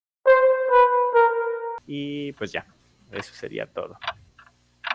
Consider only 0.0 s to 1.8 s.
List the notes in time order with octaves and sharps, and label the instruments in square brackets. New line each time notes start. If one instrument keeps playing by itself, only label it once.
[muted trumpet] C5
B4
A#4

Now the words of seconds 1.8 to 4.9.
Y pues ya, eso sería todo.